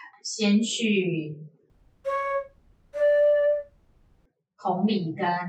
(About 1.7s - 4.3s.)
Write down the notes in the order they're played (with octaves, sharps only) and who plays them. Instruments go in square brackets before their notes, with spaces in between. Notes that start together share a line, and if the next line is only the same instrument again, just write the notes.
[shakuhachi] C#5
D5